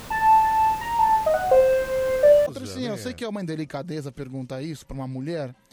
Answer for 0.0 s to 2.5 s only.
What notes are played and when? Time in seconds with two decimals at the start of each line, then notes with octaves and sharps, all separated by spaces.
0.10 A5
0.81 A#5
0.99 A5
1.26 D#5
1.34 F#5
1.51 C5
2.23 D5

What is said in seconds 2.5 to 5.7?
Patricinha, eu né? sei que é uma indelicadeza perguntar isso pra uma mulher,